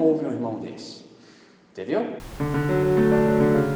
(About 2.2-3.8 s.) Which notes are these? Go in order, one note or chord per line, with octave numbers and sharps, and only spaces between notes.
D3
D3
F#3
F#3
A3
D4
F#3
D3
C#3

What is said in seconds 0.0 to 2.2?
houve um irmão desse? Entendeu?